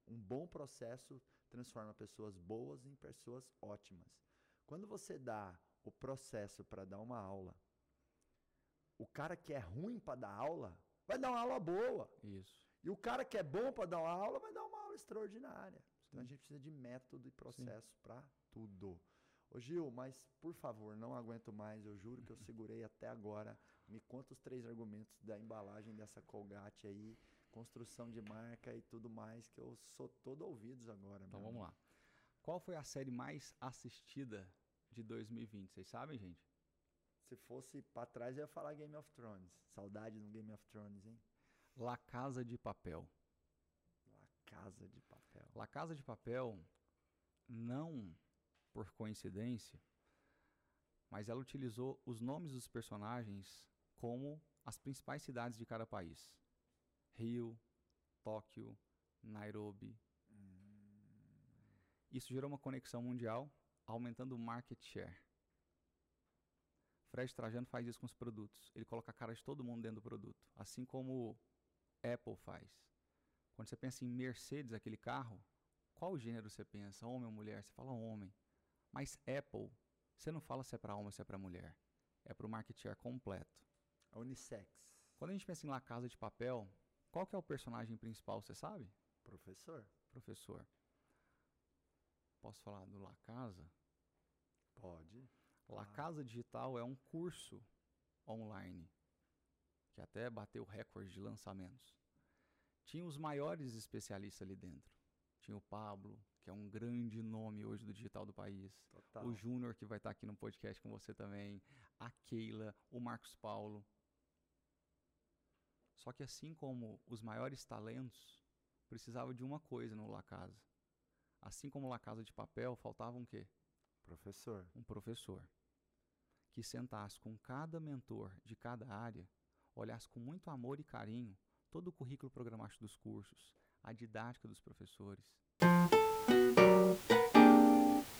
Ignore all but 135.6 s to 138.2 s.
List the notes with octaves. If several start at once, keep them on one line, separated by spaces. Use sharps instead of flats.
F3
A4
B3 F#4
F#3 G3 A#4 C#5 D5
A#4 B4 F#5
A#3 C4 D4 G4 G#4 A#4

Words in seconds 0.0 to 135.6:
Um bom processo transforma pessoas boas em pessoas ótimas. Quando você dá o processo para dar uma aula, o cara que é ruim para dar aula vai dar uma aula boa. Isso. E o cara que é bom para dar uma aula extraordinária. Sim. Então a gente precisa de método e processo para tudo. Ô Gil, mas por favor, não aguento mais. Eu juro que eu segurei até agora. Me conta os três argumentos da embalagem dessa Colgate aí, construção de marca e tudo mais, que eu sou todo ouvidos agora. Então vamos lá. Qual foi a série mais assistida de 2020? Vocês sabem, gente? Se fosse para trás, eu ia falar Game of Thrones. Saudade do Game of Thrones, hein? La Casa de Papel. Casa de Papel. La Casa de Papel, não por coincidência, mas ela utilizou os nomes dos personagens como as principais cidades de cada país: Rio, Tóquio, Nairobi. Isso gerou uma conexão mundial, aumentando o market share. Fred Trajano faz isso com os produtos. Ele coloca a cara de todo mundo dentro do produto. Assim como Apple faz. Quando você pensa em Mercedes, aquele carro, qual gênero você pensa? Homem ou mulher? Você fala homem. Mas Apple, você não fala se é para homem ou se é para mulher. É para o market share completo. A unissex. Quando a gente pensa em La Casa de Papel, qual que é o personagem principal, você sabe? Professor. Professor. Posso falar do La Casa? Pode. La ah. Casa Digital é um curso online que até bateu recorde de lançamentos. Tinha os maiores especialistas ali dentro. Tinha o Pablo, que é um grande nome hoje do digital do país. Total. O Júnior, que vai estar aqui no podcast com você também. A Keila, o Marcos Paulo. Só que assim como os maiores talentos, precisava de uma coisa no La Casa. Assim como La Casa de Papel, faltava um quê? Professor. Um professor. Que sentasse com cada mentor de cada área olhasse com muito amor e carinho todo o currículo programático dos cursos, a didática dos professores,